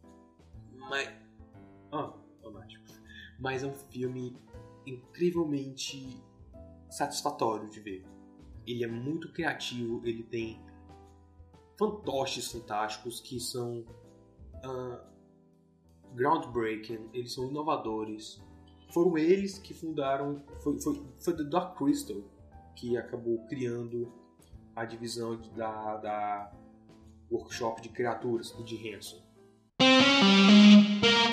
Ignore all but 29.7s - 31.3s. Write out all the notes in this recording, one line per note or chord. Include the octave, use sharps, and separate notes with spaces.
C4
C#4
G3
G#3
A#3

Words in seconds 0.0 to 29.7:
Mas. Ah, Mas é um filme incrivelmente satisfatório de ver. Ele é muito criativo, ele tem fantoches fantásticos que são uh, groundbreaking, eles são inovadores foram eles que fundaram. Foi, foi, foi The Dark Crystal que acabou criando a divisão da, da Workshop de Criaturas de Hanson,